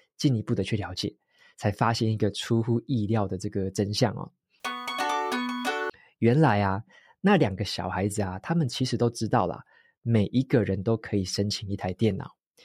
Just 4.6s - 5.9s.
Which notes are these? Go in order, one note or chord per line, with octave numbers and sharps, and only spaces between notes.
B3 C#6
C#6
D4 F#4 A4
D6
B3 C#6
C#6
D4 F#4 A4 D6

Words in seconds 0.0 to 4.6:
进一步的去了解，才发现一个出乎意料的这个真相哦。